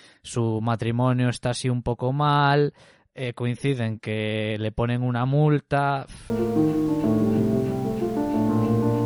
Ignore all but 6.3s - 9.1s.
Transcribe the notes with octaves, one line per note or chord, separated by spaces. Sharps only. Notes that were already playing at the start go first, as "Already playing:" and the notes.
Already playing: A2 A#3
F4
D#3
D#3
D4
A2
G3
C3
C3
G3
A3
F4
D4
A2
A#2
A#2
D4